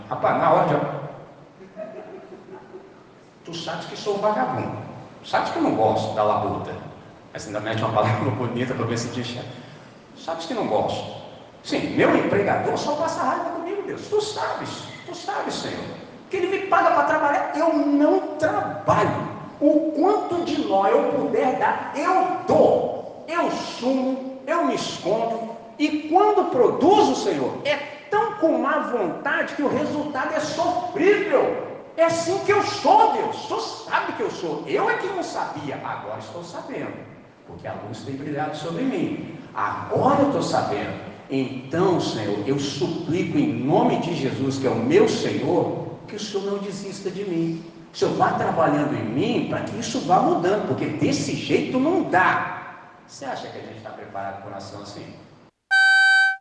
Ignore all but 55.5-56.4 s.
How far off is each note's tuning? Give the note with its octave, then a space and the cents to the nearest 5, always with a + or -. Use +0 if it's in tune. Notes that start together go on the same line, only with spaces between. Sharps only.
G5 -25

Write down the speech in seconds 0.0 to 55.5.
Rapaz, na hora de. Tu sabes que sou vagabundo. Tu sabes que eu não gosto da labuta. Mas ainda mete uma palavra bonita para ver se enxerga. Sabes que não gosto. Sim, meu empregador só passa raiva comigo, Deus. Tu sabes, tu sabes, Senhor. Que ele me paga para trabalhar. Eu não trabalho. O quanto de nó eu puder dar, eu dou. Eu sumo, eu me escondo. E quando produzo, Senhor, é tão com má vontade que o resultado é sofrível. É assim que eu sou, Deus. Tu sabe que eu sou. Eu é que não sabia, agora estou sabendo. Porque a luz tem brilhado sobre mim. Agora eu estou sabendo. Então, Senhor, eu suplico em nome de Jesus, que é o meu Senhor, que o Senhor não desista de mim. O Senhor vá trabalhando em mim para que isso vá mudando, porque desse jeito não dá. Você acha que a gente está preparado para coração assim?